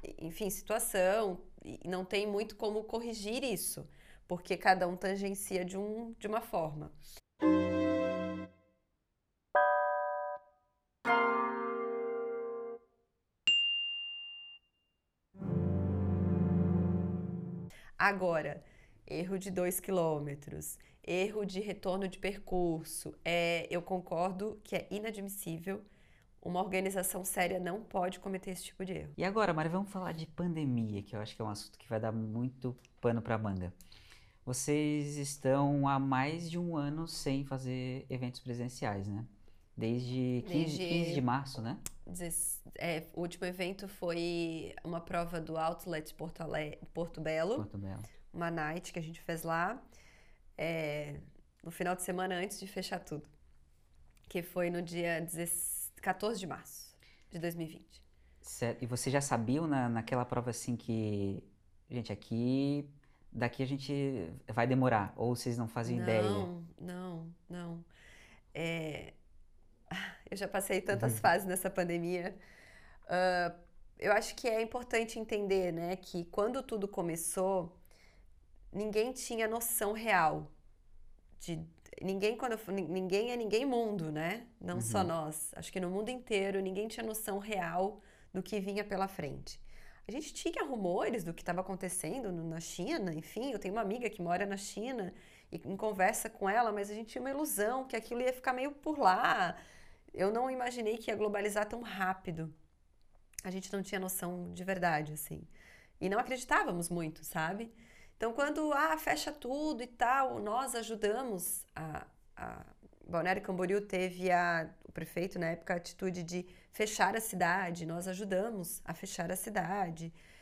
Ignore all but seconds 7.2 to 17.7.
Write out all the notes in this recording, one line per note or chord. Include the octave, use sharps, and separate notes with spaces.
F#2 D#4 F#4 C5 D5 E5
D5 F#5 B5 D#6 G6 G#6
C3 A#3 F5 C6
F7
F#2 B2 D3 F3 G3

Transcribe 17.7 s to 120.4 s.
Agora, erro de dois quilômetros, erro de retorno de percurso. É, eu concordo que é inadmissível. Uma organização séria não pode cometer esse tipo de erro. E agora, Mari, vamos falar de pandemia, que eu acho que é um assunto que vai dar muito pano para manga. Vocês estão há mais de um ano sem fazer eventos presenciais, né? Desde 15, Desde... 15 de março, né? É, o último evento foi uma prova do Outlet Porto, Ale... Porto Belo. Porto Belo. Uma night que a gente fez lá é, no final de semana antes de fechar tudo, que foi no dia 14 de março de 2020. Certo. E você já sabia na, naquela prova assim que, gente, aqui, daqui a gente vai demorar, ou vocês não fazem não, ideia? Não, não, não. É, eu já passei tantas uhum. fases nessa pandemia. Uh, eu acho que é importante entender, né, que quando tudo começou, ninguém tinha noção real de ninguém quando eu, ninguém é ninguém mundo, né? Não uhum. só nós. Acho que no mundo inteiro ninguém tinha noção real do que vinha pela frente. A gente tinha rumores do que estava acontecendo na China, enfim, eu tenho uma amiga que mora na China e em conversa com ela, mas a gente tinha uma ilusão que aquilo ia ficar meio por lá. Eu não imaginei que ia globalizar tão rápido. A gente não tinha noção de verdade, assim. E não acreditávamos muito, sabe? Então, quando ah, fecha tudo e tal, nós ajudamos a, a Balneário Camboriú teve a, o prefeito na época a atitude de fechar a cidade, nós ajudamos a fechar a cidade.